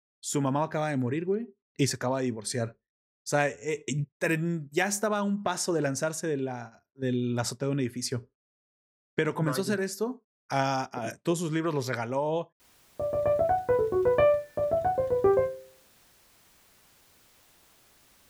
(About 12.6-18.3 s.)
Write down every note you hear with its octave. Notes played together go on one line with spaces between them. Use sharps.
D5
D5
D5
E5
F#5
B4
A4
F#4
B4
D5
D5
E5
F#5
C5
B4
G4
C5